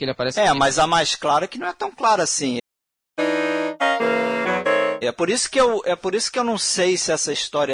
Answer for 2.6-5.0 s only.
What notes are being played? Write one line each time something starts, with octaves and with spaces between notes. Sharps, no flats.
E3 D4 D#4
C#4 A#4 D#5 F5
C#3 E3 A#3
E2 F#3
D#3 A3 C4 C#5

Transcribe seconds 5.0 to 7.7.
É por isso que eu, é por isso que eu não sei se essa história